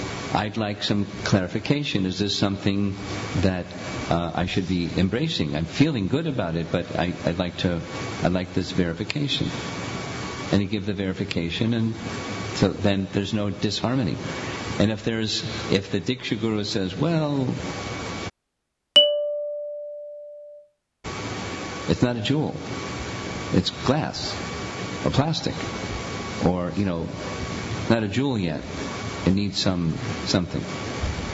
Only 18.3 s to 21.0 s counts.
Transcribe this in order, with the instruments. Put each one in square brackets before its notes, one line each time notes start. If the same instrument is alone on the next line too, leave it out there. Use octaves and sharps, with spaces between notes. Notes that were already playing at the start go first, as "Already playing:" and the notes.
[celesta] D5 [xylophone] F#7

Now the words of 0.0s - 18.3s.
I'd like some clarification. Is this something that uh, I should be embracing? I'm feeling good about it, but I, I'd like to, I'd like this verification. And you give the verification, and so then there's no disharmony. And if there's, if the Diksha Guru says, well,